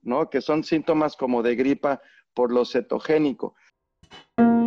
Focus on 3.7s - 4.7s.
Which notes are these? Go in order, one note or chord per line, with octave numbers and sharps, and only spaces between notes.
A#3